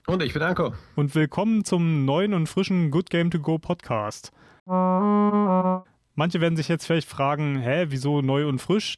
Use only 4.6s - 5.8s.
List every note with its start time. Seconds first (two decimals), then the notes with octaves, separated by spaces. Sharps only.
4.69 F#3
5.00 G#3
5.31 G#3
5.47 F#3
5.62 F#3